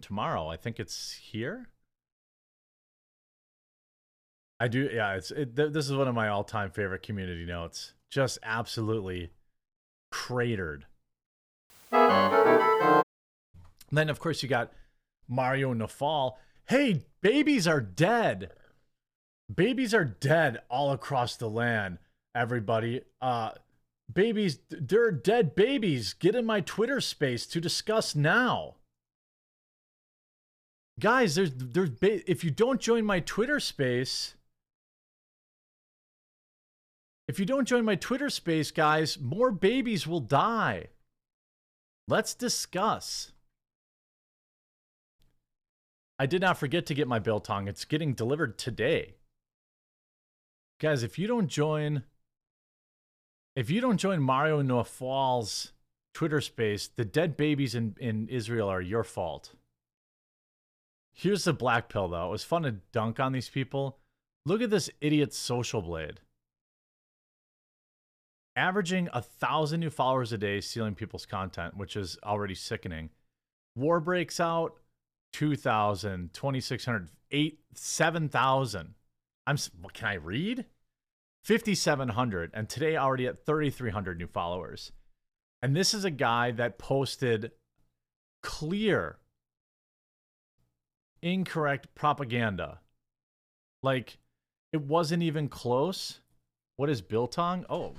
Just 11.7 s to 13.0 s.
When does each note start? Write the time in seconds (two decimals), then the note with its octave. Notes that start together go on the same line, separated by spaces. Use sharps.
11.93 A#3 B3 G#4 E5
12.09 G2 G3 C#5 C6 F#6
12.31 A3 C#4 A4 A#4
12.45 B2 D#3 A3 E4 G4 A4
12.59 A4 B5
12.80 D3 D#3 F3 C5 G6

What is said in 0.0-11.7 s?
tomorrow. I think it's here. I do. Yeah, it's it, th- this is one of my all-time favorite community notes. Just absolutely cratered.